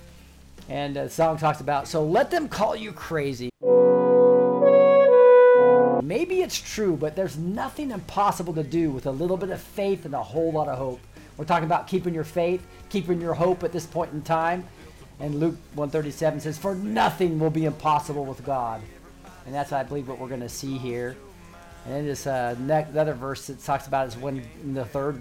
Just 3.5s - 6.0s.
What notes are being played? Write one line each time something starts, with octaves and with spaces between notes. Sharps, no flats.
C#3 F#3 B3 B4
C#5
B4
F2 C#3 F3 B3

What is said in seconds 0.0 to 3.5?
And the song talks about, so let them call you crazy.